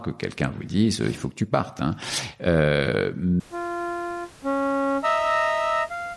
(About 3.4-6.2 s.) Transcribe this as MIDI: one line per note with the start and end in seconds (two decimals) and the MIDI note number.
3.52 4.23 65
4.44 4.97 61
5.03 5.83 75
5.03 5.83 76
5.03 5.83 82
5.03 5.83 88
5.90 6.13 77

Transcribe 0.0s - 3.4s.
que quelqu'un vous dise il faut que tu partes. Hein. Euh,